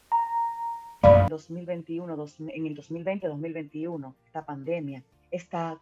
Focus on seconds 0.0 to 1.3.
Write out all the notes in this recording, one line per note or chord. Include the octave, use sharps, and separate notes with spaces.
A#5
A#1 F#2 A3 D5 F5 B5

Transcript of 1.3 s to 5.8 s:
2021, en el 2020-2021, esta pandemia, esta